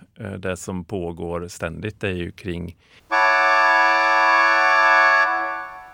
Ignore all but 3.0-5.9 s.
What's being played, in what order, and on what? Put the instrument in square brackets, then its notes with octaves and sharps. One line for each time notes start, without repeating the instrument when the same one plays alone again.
[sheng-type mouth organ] E4 C#5 F#5 A5 C#6 D6